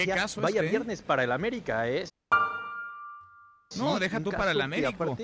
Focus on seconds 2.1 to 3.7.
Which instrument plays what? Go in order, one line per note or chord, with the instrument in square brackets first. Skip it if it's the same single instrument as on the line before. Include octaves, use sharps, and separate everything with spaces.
[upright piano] D6 F6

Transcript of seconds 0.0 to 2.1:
¿Qué caso Vaya este? viernes para el América, ¿eh?